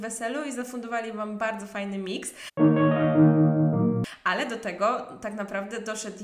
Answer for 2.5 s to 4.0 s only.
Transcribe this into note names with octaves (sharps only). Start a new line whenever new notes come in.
D#3 A#3 D#4 C#5
C#5
D#5
F5
D#3 A#3 D#4
A#2 F#3 A#3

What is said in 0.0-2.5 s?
weselu i zafundowali Wam bardzo fajny miks,